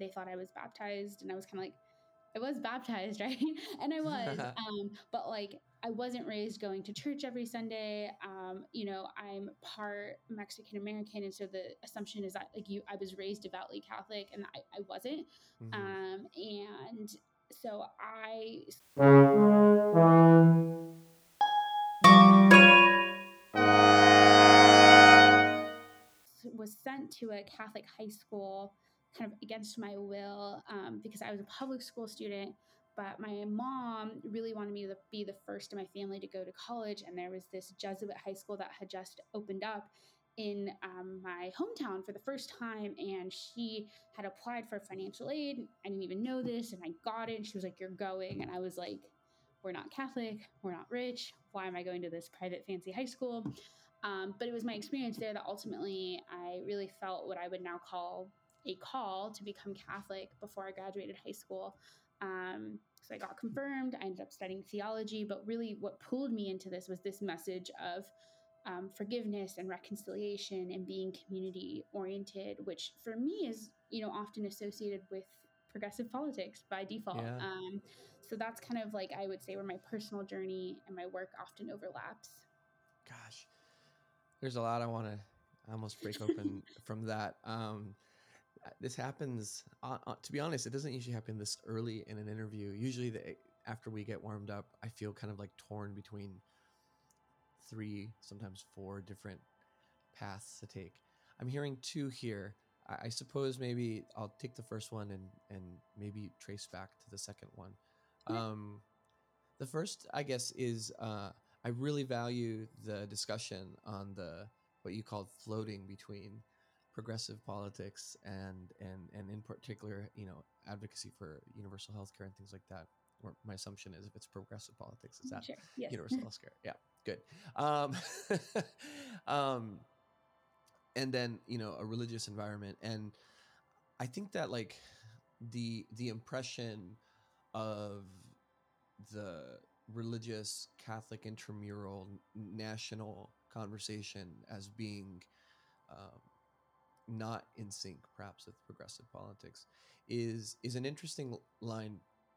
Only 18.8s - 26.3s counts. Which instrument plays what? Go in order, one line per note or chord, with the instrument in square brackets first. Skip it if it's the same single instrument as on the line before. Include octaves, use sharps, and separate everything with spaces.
[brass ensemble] C#3
G#3
E3
[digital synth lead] G#5
[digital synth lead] F3 [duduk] G3 [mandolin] C#6 D6 [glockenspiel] A#6
[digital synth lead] F4 [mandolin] C#5 C#6 [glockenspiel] B5 D#7 F7
[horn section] G#2 A#3 D#4 D#5 F#5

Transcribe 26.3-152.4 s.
was sent to a Catholic high school, kind of against my will, um, because I was a public school student. But my mom really wanted me to be the first in my family to go to college, and there was this Jesuit high school that had just opened up, in um, my hometown for the first time and she had applied for financial aid i didn't even know this and i got it and she was like you're going and i was like we're not catholic we're not rich why am i going to this private fancy high school um, but it was my experience there that ultimately i really felt what i would now call a call to become catholic before i graduated high school um, so I got confirmed. I ended up studying theology, but really what pulled me into this was this message of um, forgiveness and reconciliation and being community oriented, which for me is, you know, often associated with progressive politics by default. Yeah. Um, so that's kind of like I would say where my personal journey and my work often overlaps. Gosh, there's a lot I want to almost break open from that. Um, this happens. Uh, uh, to be honest, it doesn't usually happen this early in an interview. Usually, the, after we get warmed up, I feel kind of like torn between three, sometimes four different paths to take. I'm hearing two here. I, I suppose maybe I'll take the first one and and maybe trace back to the second one. Yeah. Um, the first, I guess, is uh, I really value the discussion on the what you called floating between progressive politics and and and in particular, you know, advocacy for universal health care and things like that. Or my assumption is if it's progressive politics, is that sure. yes. universal health care? Yeah good. Um, um, and then you know a religious environment, and I think that like the the impression of the religious Catholic intramural national conversation as being um, not in sync, perhaps with progressive politics, is is an interesting line.